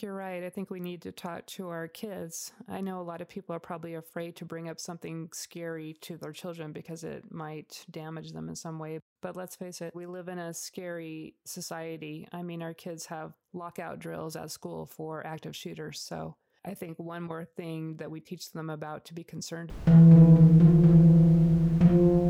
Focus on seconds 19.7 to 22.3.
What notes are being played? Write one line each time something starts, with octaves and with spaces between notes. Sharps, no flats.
E3
D#3
E3
F3
E3
F3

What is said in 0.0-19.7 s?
you're right. I think we need to talk to our kids. I know a lot of people are probably afraid to bring up something scary to their children because it might damage them in some way. But let's face it, we live in a scary society. I mean, our kids have lockout drills at school for active shooters. So I think one more thing that we teach them about to be concerned